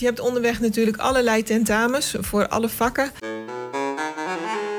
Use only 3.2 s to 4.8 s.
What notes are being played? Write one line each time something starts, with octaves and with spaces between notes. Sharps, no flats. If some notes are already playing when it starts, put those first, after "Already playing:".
A2
B2
C#3
D#3
D#3
F#3
E3
A3
G#3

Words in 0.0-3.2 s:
Je hebt onderweg natuurlijk allerlei tentamens voor alle vakken.